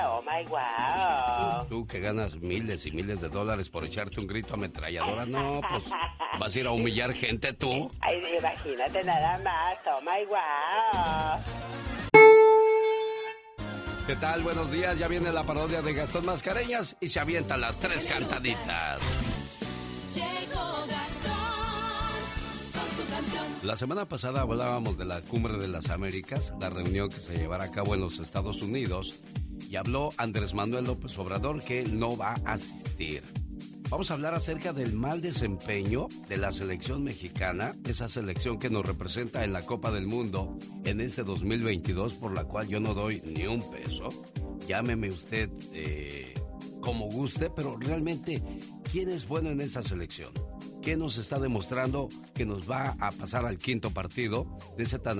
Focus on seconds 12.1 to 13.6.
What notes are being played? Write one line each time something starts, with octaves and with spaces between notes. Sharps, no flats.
A4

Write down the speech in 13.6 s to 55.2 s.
¿Qué tal? Buenos días. Ya viene la parodia de Gastón Mascareñas y se avientan las tres cantaditas. La semana pasada hablábamos de la Cumbre de las Américas, la reunión que se llevará a cabo en los Estados Unidos, y habló Andrés Manuel López Obrador que no va a asistir. Vamos a hablar acerca del mal desempeño de la selección mexicana, esa selección que nos representa en la Copa del Mundo en este 2022, por la cual yo no doy ni un peso. Llámeme usted eh, como guste, pero realmente, ¿quién es bueno en esa selección? ¿Qué nos está demostrando que nos va a pasar al quinto partido de ese tan